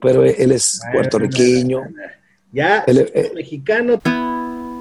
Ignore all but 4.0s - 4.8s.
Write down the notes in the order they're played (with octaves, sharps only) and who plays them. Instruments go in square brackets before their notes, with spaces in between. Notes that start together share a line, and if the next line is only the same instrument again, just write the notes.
[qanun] B3 E4